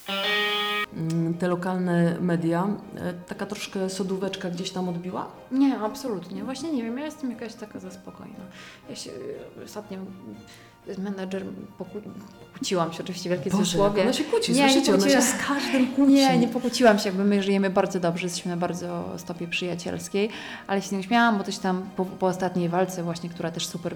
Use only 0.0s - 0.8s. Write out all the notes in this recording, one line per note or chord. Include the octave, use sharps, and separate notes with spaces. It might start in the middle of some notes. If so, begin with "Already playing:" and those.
G3
G#3